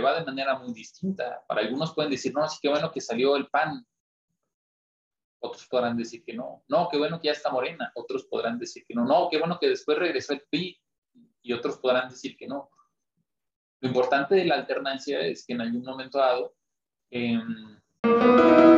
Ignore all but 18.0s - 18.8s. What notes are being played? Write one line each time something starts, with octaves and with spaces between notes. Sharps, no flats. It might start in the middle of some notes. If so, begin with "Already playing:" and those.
A#3
B3
E4
D#4
E4